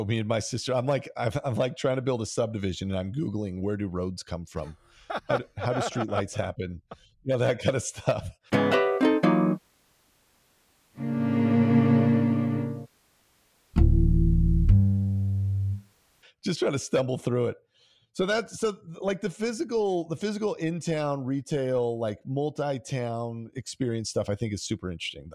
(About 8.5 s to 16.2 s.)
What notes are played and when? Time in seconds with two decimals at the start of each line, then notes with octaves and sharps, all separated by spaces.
8.53 G#2 C#3 E3 G#3 B3
8.72 G4 B4 C#5 D#5 E5 F#5
9.01 C4 D#4 A4
9.23 E3 F#3 A#3 D#4 F4
10.96 A2 C#3 A#3 D4
13.76 D1 E3
14.69 G2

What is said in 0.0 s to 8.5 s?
me and my sister, I'm like, I'm, I'm like trying to build a subdivision and I'm Googling where do roads come from? How do, how do streetlights happen? You know, that kind of stuff.